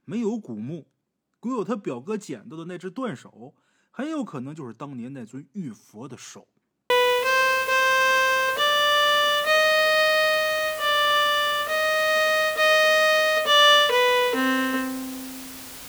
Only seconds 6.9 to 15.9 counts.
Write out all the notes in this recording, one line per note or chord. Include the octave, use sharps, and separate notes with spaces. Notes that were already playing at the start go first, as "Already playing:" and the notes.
Already playing: B4
C5
C5
D5
D#5
D5
D#5
D#5
D5
B4
C4